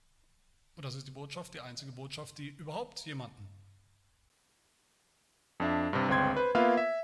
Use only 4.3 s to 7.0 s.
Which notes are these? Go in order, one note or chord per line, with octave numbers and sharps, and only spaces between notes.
F2 D4 E5
G2 C3
G1 C#2 C4 G5 C6 G#6
B4 C5
A#3 B3 F4 B4 E5 F5
E5